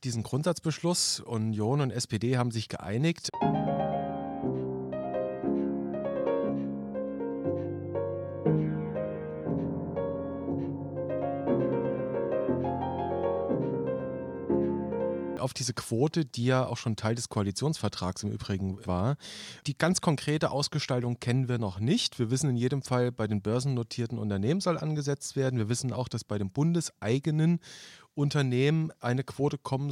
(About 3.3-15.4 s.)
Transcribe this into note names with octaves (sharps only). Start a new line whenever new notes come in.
A#5
D#2 C#3 G#3 F5 G#5
D#5 G5
C#5 F5
D#5 G5
C#5 F5
C2 C3 G3
D#5
F5
C5 D#5
C#2 C#3 F3 G#3
D#5
C#5
C5
A#4 C#5
C#2 C#3 G#3
C5
A#4
G1 G2 F3 C5
A#4 C#5
D#2 D#3 G#3
C5 D#5
F1 D#2 C#3
A#4 C#5
G1 F2 C#3
C5
C5 D#5
C#5 F5
C#2 C3 F3 G#3 A#4 C#5
C5
A#4
C5
C5
A#4 C#5
C5 D#5
F1 F2 C3 C5 D#5
F5 G#5
G5 A#5
F5 G#5
A#4 C#5
A#4 C#5
A#4
C#2 C3 D#3 G3 C5
A#4
A#4
C5
C5
F2 C#3 F3 G#3
A#4
C5